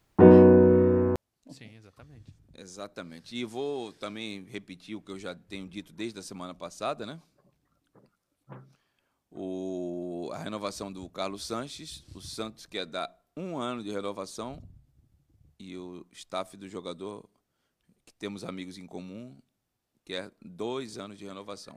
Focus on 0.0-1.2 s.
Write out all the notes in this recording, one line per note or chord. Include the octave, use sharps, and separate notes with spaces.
F#2 F#3 B3 D#4 F#4